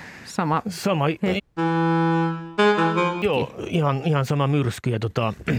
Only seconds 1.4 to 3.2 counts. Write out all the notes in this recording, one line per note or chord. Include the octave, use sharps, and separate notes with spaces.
E3
G#3
E3
F3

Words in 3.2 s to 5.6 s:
joo, ihan, ihan sama myrsky ja tota,